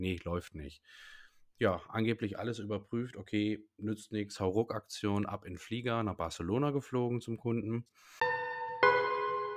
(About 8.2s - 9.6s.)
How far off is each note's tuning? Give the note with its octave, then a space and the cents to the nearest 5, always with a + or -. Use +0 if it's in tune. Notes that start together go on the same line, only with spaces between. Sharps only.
B4 +0 A5 +45
G#4 -10 B4 +0 C6 +10